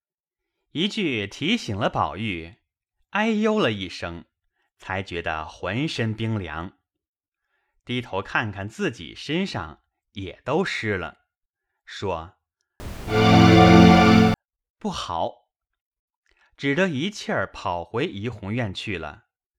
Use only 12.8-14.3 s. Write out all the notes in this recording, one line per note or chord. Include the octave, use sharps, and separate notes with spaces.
F2 A2 A3 F5 F#5 D6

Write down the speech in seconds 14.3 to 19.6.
：“不好！”只得一气儿跑回怡红院去了。